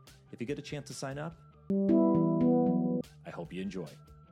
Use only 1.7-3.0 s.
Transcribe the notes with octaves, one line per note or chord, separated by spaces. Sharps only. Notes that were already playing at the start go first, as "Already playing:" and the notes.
Already playing: G3
B3 E4
E3
B3
F#3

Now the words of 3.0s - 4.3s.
I hope you enjoy.